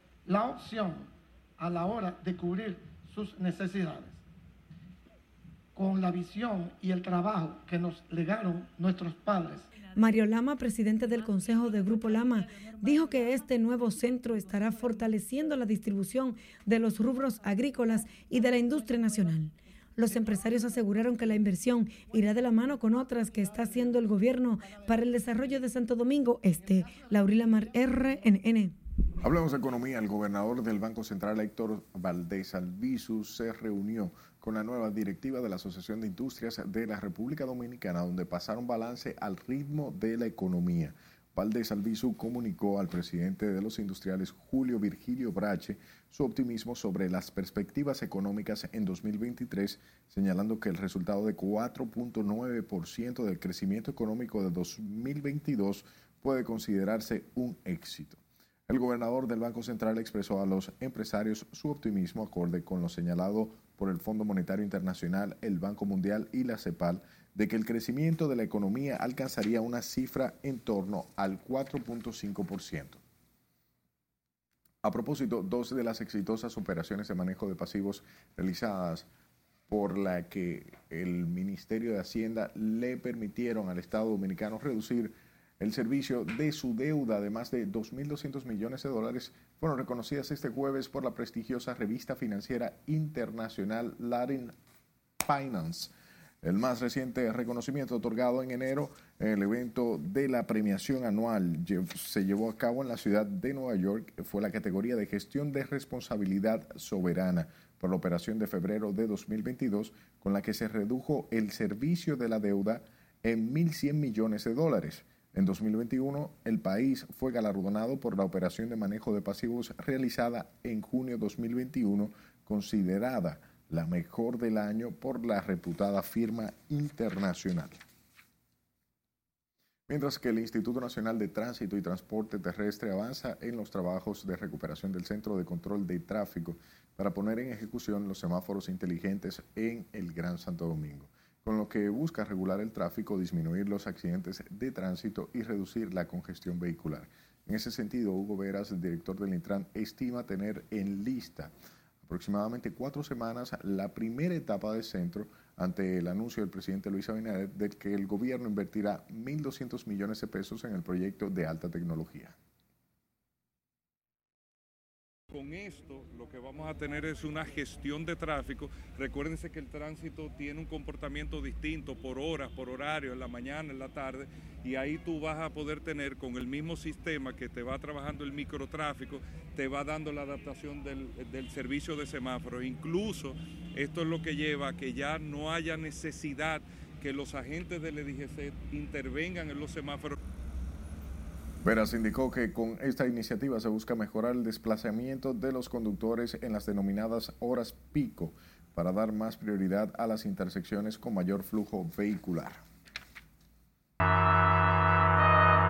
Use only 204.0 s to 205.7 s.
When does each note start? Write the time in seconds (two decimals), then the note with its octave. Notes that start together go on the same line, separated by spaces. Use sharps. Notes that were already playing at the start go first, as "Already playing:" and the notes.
Already playing: F#2 E3 E5
205.18 D#5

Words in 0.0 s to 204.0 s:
la opción a la hora de cubrir sus necesidades con la visión y el trabajo que nos legaron nuestros padres. Mario Lama, presidente del Consejo de Grupo Lama, dijo que este nuevo centro estará fortaleciendo la distribución de los rubros agrícolas y de la industria nacional. Los empresarios aseguraron que la inversión irá de la mano con otras que está haciendo el gobierno para el desarrollo de Santo Domingo Este. Laurila Mar, RNN. Hablamos de economía. El gobernador del Banco Central, Héctor Valdés Albizu, se reunió con la nueva directiva de la Asociación de Industrias de la República Dominicana, donde pasaron balance al ritmo de la economía. Valdés Albizu comunicó al presidente de los industriales, Julio Virgilio Brache, su optimismo sobre las perspectivas económicas en 2023, señalando que el resultado de 4.9% del crecimiento económico de 2022 puede considerarse un éxito. El gobernador del Banco Central expresó a los empresarios su optimismo acorde con lo señalado por el Fondo Monetario Internacional, el Banco Mundial y la CEPAL de que el crecimiento de la economía alcanzaría una cifra en torno al 4.5%. A propósito, dos de las exitosas operaciones de manejo de pasivos realizadas por la que el Ministerio de Hacienda le permitieron al Estado Dominicano reducir el servicio de su deuda de más de 2.200 millones de dólares fueron reconocidas este jueves por la prestigiosa revista financiera internacional Latin Finance. El más reciente reconocimiento otorgado en enero en el evento de la premiación anual se llevó a cabo en la ciudad de Nueva York fue la categoría de gestión de responsabilidad soberana por la operación de febrero de 2022 con la que se redujo el servicio de la deuda en 1.100 millones de dólares. En 2021, el país fue galardonado por la operación de manejo de pasivos realizada en junio de 2021, considerada la mejor del año por la reputada firma internacional. Mientras que el Instituto Nacional de Tránsito y Transporte Terrestre avanza en los trabajos de recuperación del Centro de Control de Tráfico para poner en ejecución los semáforos inteligentes en el Gran Santo Domingo con lo que busca regular el tráfico, disminuir los accidentes de tránsito y reducir la congestión vehicular. En ese sentido, Hugo Veras, el director del Intran, estima tener en lista aproximadamente cuatro semanas la primera etapa del centro ante el anuncio del presidente Luis Abinader de que el gobierno invertirá 1.200 millones de pesos en el proyecto de alta tecnología. Con esto lo que vamos a tener es una gestión de tráfico. Recuérdense que el tránsito tiene un comportamiento distinto por horas, por horario, en la mañana, en la tarde, y ahí tú vas a poder tener con el mismo sistema que te va trabajando el microtráfico, te va dando la adaptación del, servicio de semáforos. Incluso esto es lo que lleva a que ya no haya necesidad que los agentes del EDGC intervengan en los semáforos. Veras indicó que con esta iniciativa se busca mejorar el desplazamiento de los conductores en las denominadas horas pico para dar más prioridad a las intersecciones con mayor flujo vehicular.